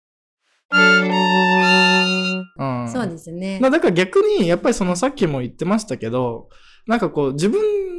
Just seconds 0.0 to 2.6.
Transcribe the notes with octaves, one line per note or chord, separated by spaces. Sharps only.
F#3 D4 A4 F6
A5 A#5
D#6 F6